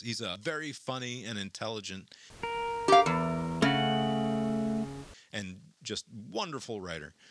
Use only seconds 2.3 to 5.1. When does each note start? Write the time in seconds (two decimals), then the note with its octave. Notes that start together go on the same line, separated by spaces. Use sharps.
2.43 A#4
2.88 G4 F5
3.06 E2
3.62 C#3 A3 F#5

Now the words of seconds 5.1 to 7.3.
and just wonderful writer.